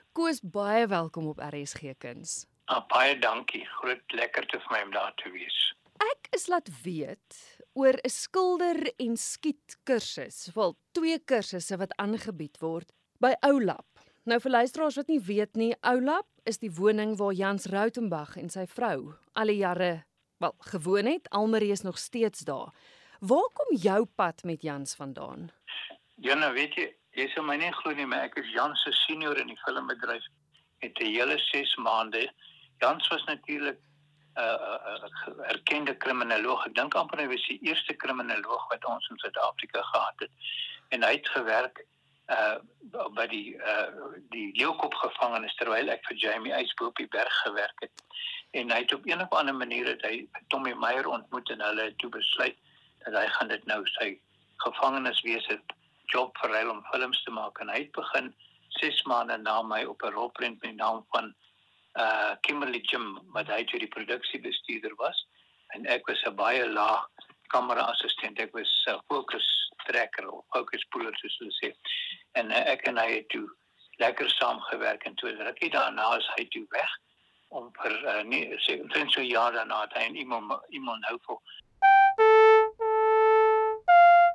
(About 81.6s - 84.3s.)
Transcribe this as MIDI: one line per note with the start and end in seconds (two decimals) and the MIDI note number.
81.83 82.09 79
82.19 82.66 69
82.82 83.76 69
83.89 84.29 77